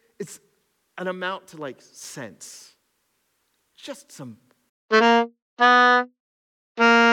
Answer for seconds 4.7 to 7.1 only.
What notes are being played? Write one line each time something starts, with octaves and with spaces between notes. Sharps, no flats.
A3
A#3
B3
A#3